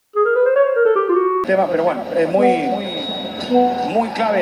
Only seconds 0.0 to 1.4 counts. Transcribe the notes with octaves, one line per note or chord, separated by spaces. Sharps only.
G#4
A#4
B4
C5
C#5
C5
A#4
A4
G4
F4
F#4